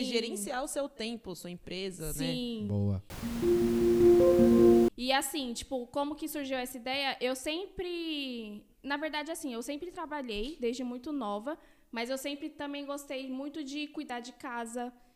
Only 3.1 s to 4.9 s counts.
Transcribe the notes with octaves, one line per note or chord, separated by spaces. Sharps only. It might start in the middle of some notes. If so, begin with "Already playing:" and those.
A#3
F4
A#3
F4
F4
C5
A#3
F4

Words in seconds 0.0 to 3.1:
gerenciar o seu tempo, sua empresa, né? Sim. Boa.